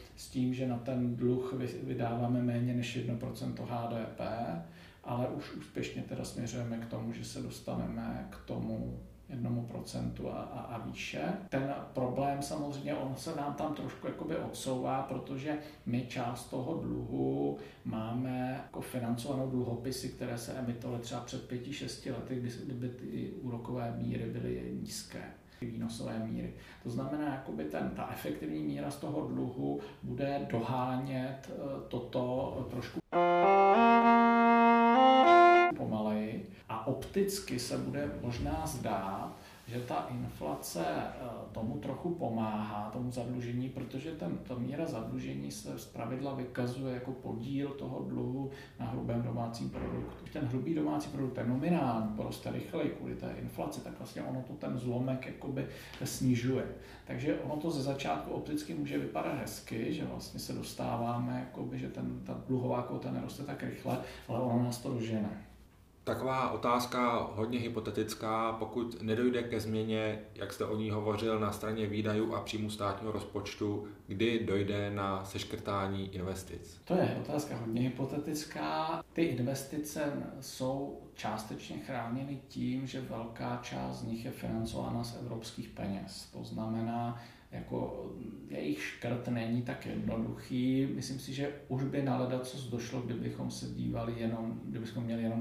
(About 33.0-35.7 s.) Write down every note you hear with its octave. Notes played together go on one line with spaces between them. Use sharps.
F3
G3
A#3
A#3
C4
F4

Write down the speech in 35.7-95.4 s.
pomaleji a opticky se bude možná zdát, že ta inflace eh, tomu trochu pomáhá, tomu zadlužení, protože ten, ta míra zadlužení se z pravidla vykazuje jako podíl toho dluhu na hrubém domácím produktu. Ten hrubý domácí produkt je nominální, poroste rychleji kvůli té inflaci, tak vlastně ono to ten zlomek jakoby snižuje. Takže ono to ze začátku opticky může vypadat hezky, že vlastně se dostáváme, jakoby, že ten, ta dluhová kvota neroste tak rychle, ale ono nás to dožene. Taková otázka hodně hypotetická, pokud nedojde ke změně, jak jste o ní hovořil, na straně výdajů a příjmu státního rozpočtu, kdy dojde na seškrtání investic? To je otázka hodně hypotetická. Ty investice jsou částečně chráněny tím, že velká část z nich je financována z evropských peněz. To znamená, jako jejich škrt není tak jednoduchý. Myslím si, že už by na co došlo, kdybychom se dívali jenom, kdybychom měli jenom